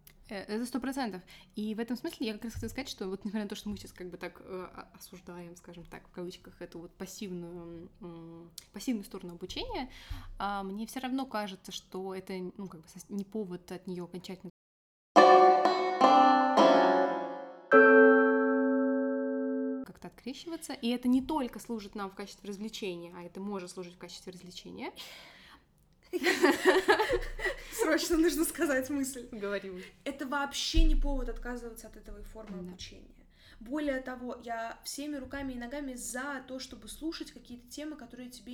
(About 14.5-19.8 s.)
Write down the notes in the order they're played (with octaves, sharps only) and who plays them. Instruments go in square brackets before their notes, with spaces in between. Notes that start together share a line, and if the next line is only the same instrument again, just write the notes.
[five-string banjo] F3 F#4 D5
F#4
C4 D4
F3 F#3 C#4 D4 E4
[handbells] C4 A4 C#5 E6 G6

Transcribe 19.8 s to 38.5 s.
как-то открещиваться. И это не только служит нам в качестве развлечения, а это может служить в качестве развлечения. Срочно нужно сказать мысль. Говорю. Это вообще не повод отказываться от этого формы обучения. Более того, я всеми руками и ногами за то, чтобы слушать какие-то темы, которые тебе